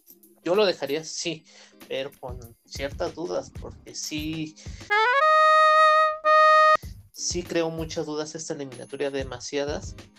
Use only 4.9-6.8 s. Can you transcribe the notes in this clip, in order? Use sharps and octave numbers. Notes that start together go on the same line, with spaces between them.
G#4
A4
B4
C#5
D#5
D#5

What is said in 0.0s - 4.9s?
Yo lo dejaría sí, pero con ciertas dudas, porque sí,